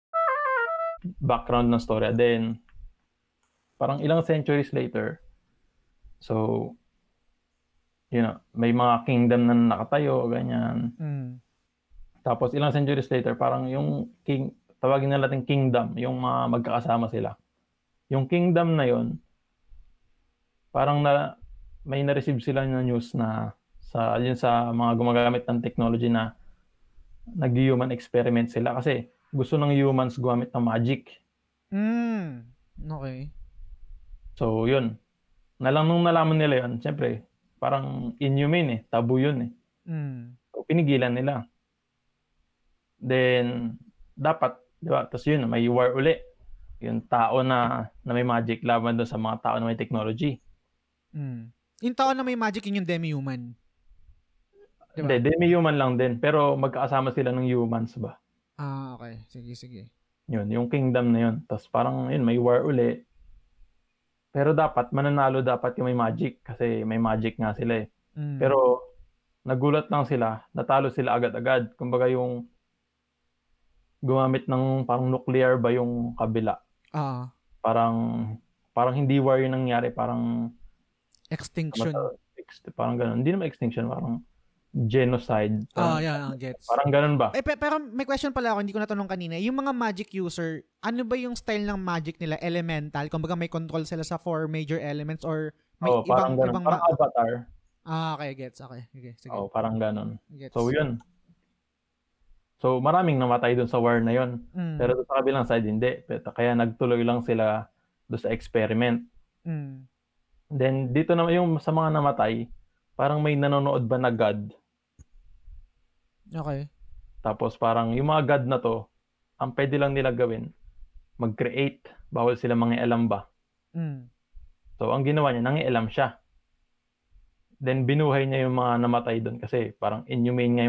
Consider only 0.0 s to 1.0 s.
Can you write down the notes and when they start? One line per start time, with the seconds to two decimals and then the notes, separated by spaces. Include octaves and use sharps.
0.14 E5
0.28 C5
0.35 D5
0.46 C5
0.57 A#4
0.67 E5
0.78 E5